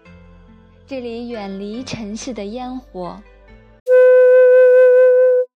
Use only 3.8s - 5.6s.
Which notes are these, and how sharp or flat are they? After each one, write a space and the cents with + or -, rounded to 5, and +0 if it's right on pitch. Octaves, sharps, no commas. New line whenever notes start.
B4 +40